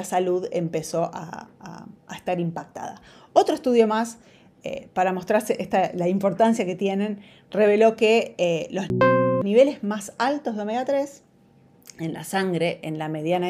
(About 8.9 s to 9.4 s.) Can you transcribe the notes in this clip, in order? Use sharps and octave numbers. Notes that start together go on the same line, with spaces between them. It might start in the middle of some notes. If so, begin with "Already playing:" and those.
Already playing: B2 F#3
C4 C5